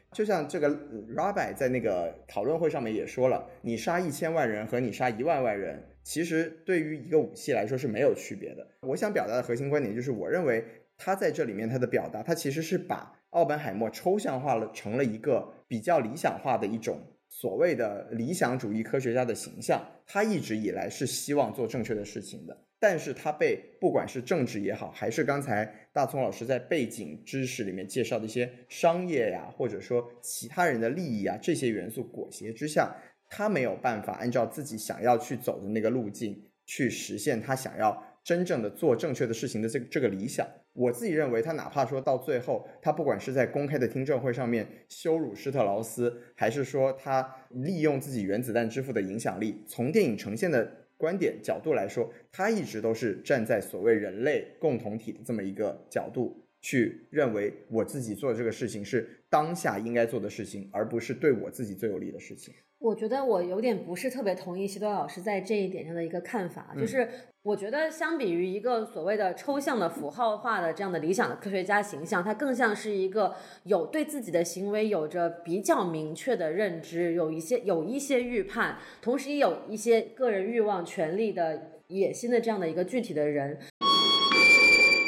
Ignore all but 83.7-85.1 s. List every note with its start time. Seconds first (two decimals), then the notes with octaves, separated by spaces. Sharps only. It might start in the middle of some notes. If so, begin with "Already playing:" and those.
83.83 C#6
84.34 D7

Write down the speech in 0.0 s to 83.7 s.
就像这个 Rabbi 在那个讨论会上面也说了，你杀一千万人和你杀一万万人，其实对于一个武器来说是没有区别的。我想表达的核心观点就是，我认为他在这里面他的表达，他其实是把奥本海默抽象化了，成了一个比较理想化的一种所谓的理想主义科学家的形象。他一直以来是希望做正确的事情的，但是他被不管是政治也好，还是刚才大葱老师在背景知识里面介绍的一些商业呀，或者说其他人的利益啊这些元素裹挟之下，他没有办法按照自己想要去走的那个路径去实现他想要真正的做正确的事情的这个这个理想。我自己认为，他哪怕说到最后，他不管是在公开的听证会上面羞辱施特劳斯，还是说他利用自己原子弹之父的影响力，从电影呈现的观点角度来说，他一直都是站在所谓人类共同体的这么一个角度。去认为我自己做的这个事情是当下应该做的事情，而不是对我自己最有利的事情。我觉得我有点不是特别同意西多老师在这一点上的一个看法，就是我觉得相比于一个所谓的抽象的符号化的这样的理想的科学家形象，他更像是一个有对自己的行为有着比较明确的认知，有一些有一些预判，同时也有一些个人欲望、权利的野心的这样的一个具体的人。